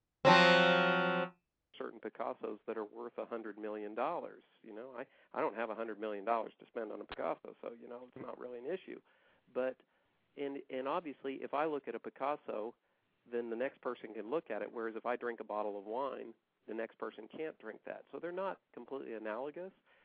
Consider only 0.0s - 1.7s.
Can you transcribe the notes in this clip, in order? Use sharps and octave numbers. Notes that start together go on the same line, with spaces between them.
F3 F#3 C4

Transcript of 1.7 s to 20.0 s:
certain Picassos that are worth a hundred million dollars. You know, I I don't have a hundred million dollars to spend on a Picasso, so you know it's not really an issue. But and and obviously, if I look at a Picasso, then the next person can look at it. Whereas if I drink a bottle of wine, the next person can't drink that. So they're not completely analogous,